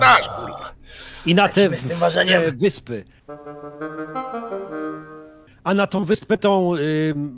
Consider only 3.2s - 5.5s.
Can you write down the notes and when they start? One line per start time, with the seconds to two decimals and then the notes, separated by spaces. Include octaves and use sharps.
3.28 D3
3.46 D3
3.63 D3
3.81 D#3
3.97 D#3
4.15 C4
4.33 A#3
4.51 G3
4.68 D#3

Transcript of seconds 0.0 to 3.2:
nasz, kurwa. I na te, te wyspy.